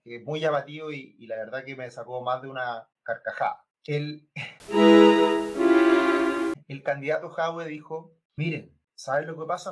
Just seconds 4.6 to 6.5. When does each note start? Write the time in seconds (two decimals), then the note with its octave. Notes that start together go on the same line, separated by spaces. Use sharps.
4.71 G#3 E4 G#4 B4 A#5
5.56 C#4 E4 F4 G4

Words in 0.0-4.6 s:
que es muy llamativo y, la verdad que me sacó más de una carcajada. El,